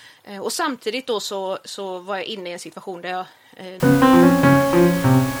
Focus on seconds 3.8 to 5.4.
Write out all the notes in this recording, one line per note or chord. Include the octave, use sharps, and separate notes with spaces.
C#3 B3
C4
F3
C#4
C#3 C#4
F3
C3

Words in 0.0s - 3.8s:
Eh, och samtidigt då så, så var jag inne i en situation där jag eh,